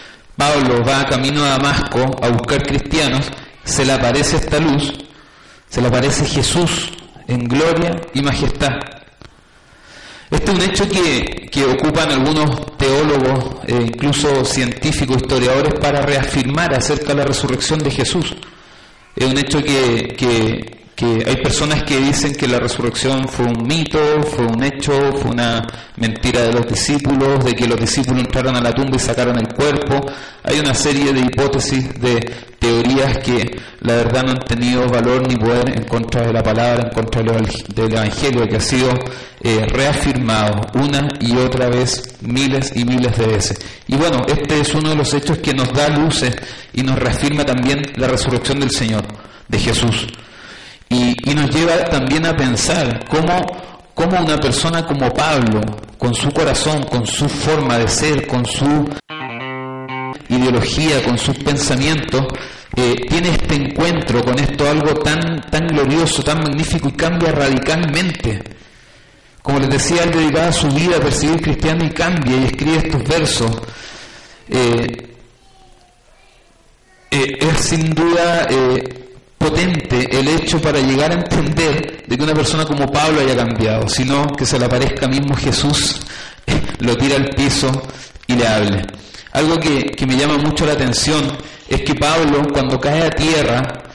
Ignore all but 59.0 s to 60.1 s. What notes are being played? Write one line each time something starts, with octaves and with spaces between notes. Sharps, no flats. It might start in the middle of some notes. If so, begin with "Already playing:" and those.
D#3
C3
A#2
C3
C3